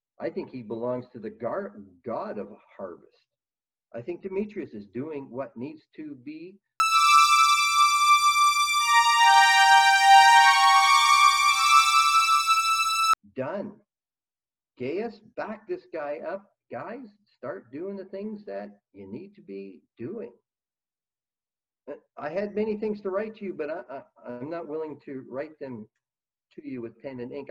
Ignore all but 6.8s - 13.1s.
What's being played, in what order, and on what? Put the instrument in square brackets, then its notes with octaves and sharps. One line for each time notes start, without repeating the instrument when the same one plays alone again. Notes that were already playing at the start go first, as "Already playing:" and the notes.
Already playing: [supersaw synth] E6
D6
D6
A#5
G5
G5
A#5
C#6
D6
D6
E6
E6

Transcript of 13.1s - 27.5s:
done. Gaius, back this guy up guys, start doing the things that you need to be doing. I had many things to write to you, but I, am not willing to write them to you with pen and ink.